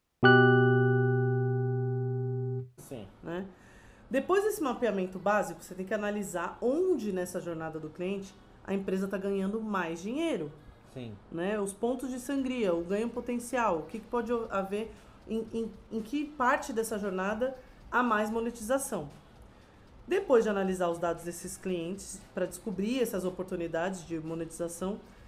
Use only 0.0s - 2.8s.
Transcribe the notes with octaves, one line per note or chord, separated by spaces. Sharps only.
B2 G4 F#6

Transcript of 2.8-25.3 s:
Sim. né? Depois desse mapeamento básico, você tem que analisar onde nessa jornada do cliente a empresa está ganhando mais dinheiro, Sim. né? Os pontos de sangria, o ganho potencial, o que, que pode haver, em, em, em que parte dessa jornada há mais monetização. Depois de analisar os dados desses clientes para descobrir essas oportunidades de monetização,